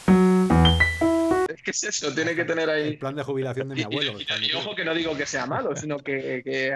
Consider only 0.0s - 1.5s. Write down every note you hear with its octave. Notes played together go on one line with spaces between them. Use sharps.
F#3
E2
G7
B6
E4
F#4